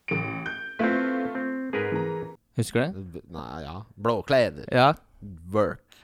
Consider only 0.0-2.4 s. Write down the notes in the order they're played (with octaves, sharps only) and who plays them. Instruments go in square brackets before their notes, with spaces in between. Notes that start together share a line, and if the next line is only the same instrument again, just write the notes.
[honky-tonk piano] A1 D7
G6
[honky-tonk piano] A3 F4 [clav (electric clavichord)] C4 E4 B4
[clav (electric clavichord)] C4
[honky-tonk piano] G#2 [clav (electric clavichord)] G#4 A#4 B4
[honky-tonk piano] E3 A#5